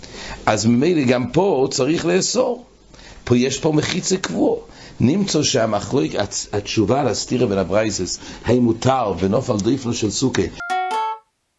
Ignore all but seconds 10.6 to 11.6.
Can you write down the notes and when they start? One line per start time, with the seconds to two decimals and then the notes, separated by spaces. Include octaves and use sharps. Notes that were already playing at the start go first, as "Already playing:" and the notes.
Already playing: F5
10.70 F#4
10.91 A4 C#5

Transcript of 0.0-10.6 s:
אז ממילא גם פה צריך לאסור. פה יש פה מחיצה קבוע. נמצא שהמחלוק, התשובה לסתירה בין הברייסס, האם מותר ונופל דריפנו של סוכה,